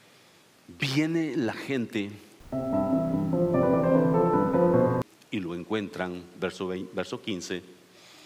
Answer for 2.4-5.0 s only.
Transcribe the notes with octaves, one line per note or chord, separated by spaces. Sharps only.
C3 E5
G2 E5
E3
G2
F3
C3 D5
B4
E3 D5
C5
D3 B4
F3 A4
G2 B4
F3 B4
B2 C5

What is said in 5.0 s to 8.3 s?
y lo encuentran, verso, verso 15,